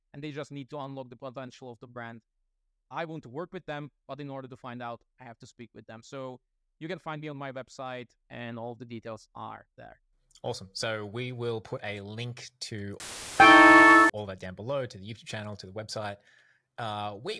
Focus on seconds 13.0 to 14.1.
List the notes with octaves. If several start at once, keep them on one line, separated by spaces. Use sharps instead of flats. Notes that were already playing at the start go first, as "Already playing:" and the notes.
D#4 E4 A4 G5 C#6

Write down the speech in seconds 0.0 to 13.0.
and they just need to unlock the potential of the brand. I want to work with them, but in order to find out, I have to speak with them. So you can find me on my website, and all the details are there. Awesome. So we will put a link to